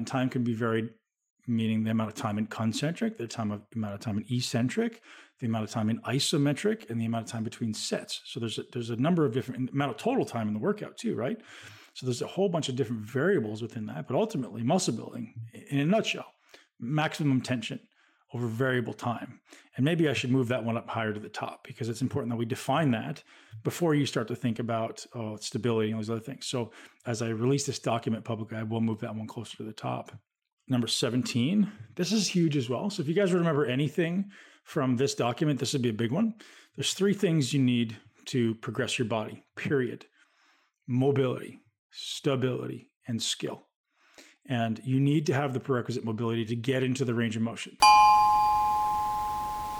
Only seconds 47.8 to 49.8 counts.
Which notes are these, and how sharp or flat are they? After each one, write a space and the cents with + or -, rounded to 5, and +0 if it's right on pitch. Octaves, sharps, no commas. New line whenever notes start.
G#5 +25 C6 +0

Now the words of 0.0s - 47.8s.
And time can be varied, meaning the amount of time in concentric, the time of amount of time in eccentric, the amount of time in isometric, and the amount of time between sets. So there's a, there's a number of different amount of total time in the workout too, right? So there's a whole bunch of different variables within that. But ultimately, muscle building, in a nutshell, maximum tension over variable time. And maybe I should move that one up higher to the top because it's important that we define that before you start to think about oh, stability and all these other things. So as I release this document publicly, I will move that one closer to the top. Number 17, this is huge as well. So if you guys remember anything from this document, this would be a big one. There's three things you need to progress your body, period. Mobility, stability, and skill. And you need to have the prerequisite mobility to get into the range of motion.